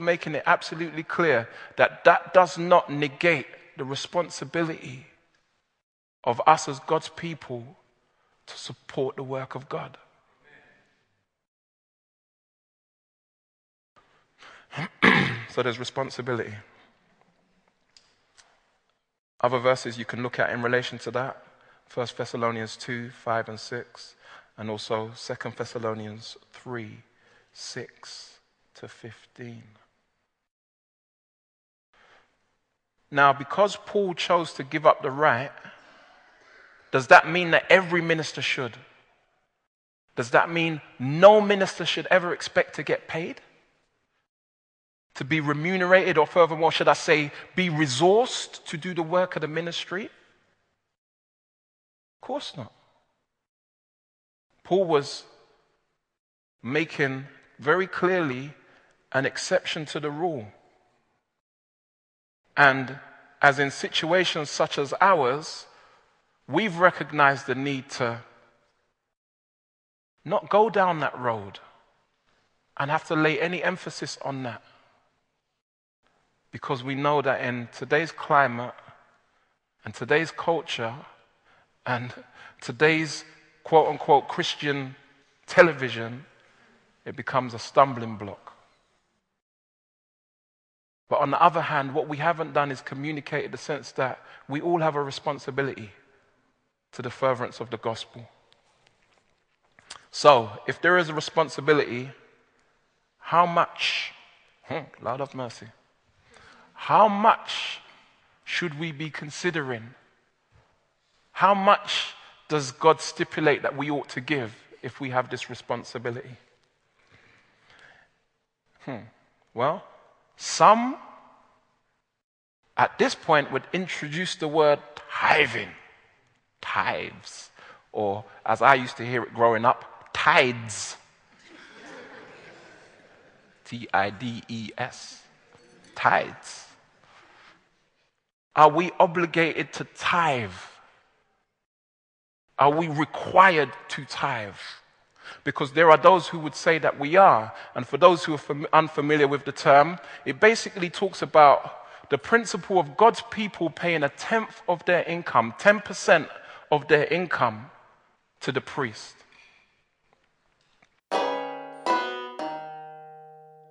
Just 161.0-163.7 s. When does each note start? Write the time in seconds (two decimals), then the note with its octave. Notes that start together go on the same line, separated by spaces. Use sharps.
161.12 D#3 C#4 G#4 B4 B5
161.86 B3 F#4 C5 B5
162.39 D#3